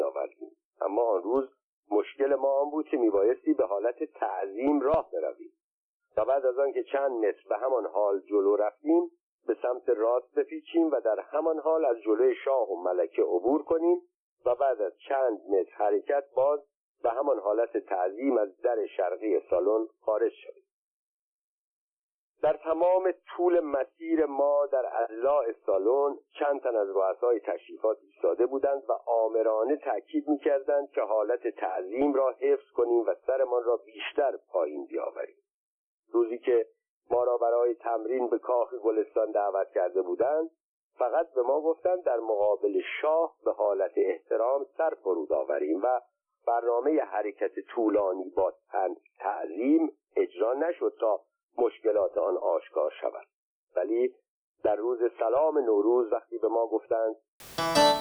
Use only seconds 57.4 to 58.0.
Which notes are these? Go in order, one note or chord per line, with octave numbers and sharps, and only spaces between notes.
E3
A3 D4 A4 E5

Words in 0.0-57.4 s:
آوردیم اما آن روز مشکل ما آن بود که میبایستی به حالت تعظیم راه برویم. و بعد از آنکه چند متر به همان حال جلو رفتیم به سمت راست بپیچیم و در همان حال از جلوی شاه و ملکه عبور کنیم و بعد از چند متر حرکت باز به همان حالت تعظیم از در شرقی سالن خارج شویم در تمام طول مسیر ما در اضلاع سالن چند تن از رؤسای تشریفات ایستاده بودند و آمرانه تاکید می‌کردند که حالت تعظیم را حفظ کنیم و سرمان را بیشتر پایین بیاوریم. روزی که ما را برای تمرین به کاخ گلستان دعوت کرده بودند فقط به ما گفتند در مقابل شاه به حالت احترام سر فرود آوریم و برنامه حرکت طولانی با تعظیم اجرا نشد تا مشکلات آن آشکار شود. ولی در روز سلام نوروز وقتی به ما گفتند